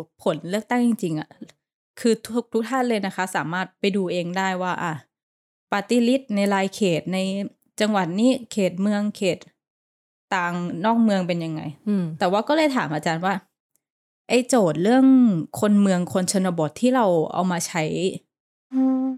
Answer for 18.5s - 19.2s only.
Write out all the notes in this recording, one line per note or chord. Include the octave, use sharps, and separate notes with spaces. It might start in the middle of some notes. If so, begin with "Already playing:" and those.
C4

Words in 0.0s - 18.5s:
ผลเลือกตั้งจริงๆอะคือทุกทุกท่านเลยนะคะ สามารถไปดูเองได้ว่า อะปาร์ตี้ลิสในรายเขตในจังหวัดนี้เขตเมืองเขตต่างนอกเมืองเป็นยังไง อืมแต่ว่าก็เลยถามอาจารย์ว่าไอ้โจทย์เรื่องคนเมืองคนชนบทที่เราเอามาใช้